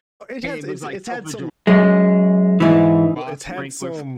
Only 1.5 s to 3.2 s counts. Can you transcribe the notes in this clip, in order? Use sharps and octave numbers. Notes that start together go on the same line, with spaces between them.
F#2 G#3
G#2 E3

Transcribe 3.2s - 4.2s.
It's had some.